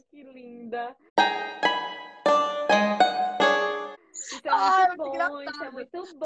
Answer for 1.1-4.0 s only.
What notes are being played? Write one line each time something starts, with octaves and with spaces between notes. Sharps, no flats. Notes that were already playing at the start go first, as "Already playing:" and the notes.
G#4 G5 A#5
G#5 B5
D4 D5
G#3 D#5 G#5
F#5
D4 G#4 C#5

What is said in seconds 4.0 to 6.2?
Isso é Ai, muito bom, isso é muito bom.